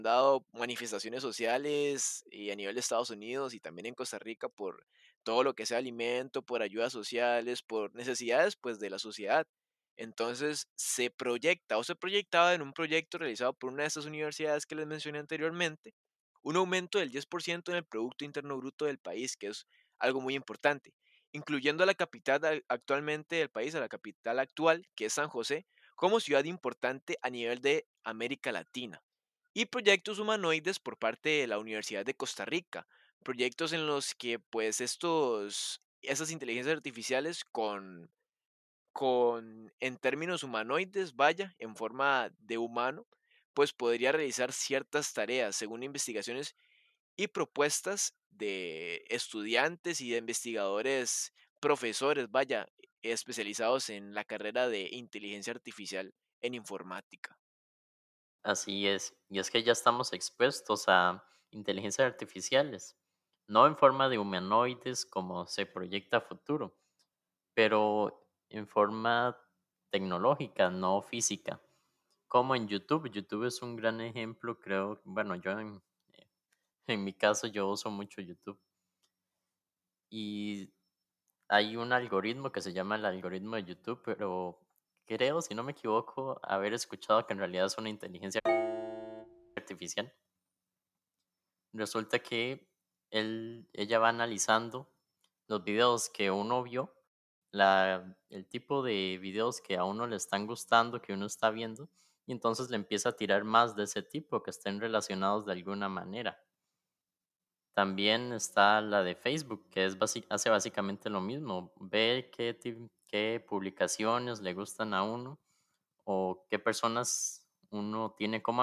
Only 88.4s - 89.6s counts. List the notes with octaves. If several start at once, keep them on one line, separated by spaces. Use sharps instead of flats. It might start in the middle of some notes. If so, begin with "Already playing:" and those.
A2 F4 E5 G5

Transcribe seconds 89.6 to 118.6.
artificial. Resulta que ella va analizando los videos que uno vio, la, el tipo de videos que a uno le están gustando, que uno está viendo, y entonces le empieza a tirar más de ese tipo que estén relacionados de alguna manera. También está la de Facebook, que es hace básicamente lo mismo. Ve qué, qué publicaciones le gustan a uno o qué personas uno tiene como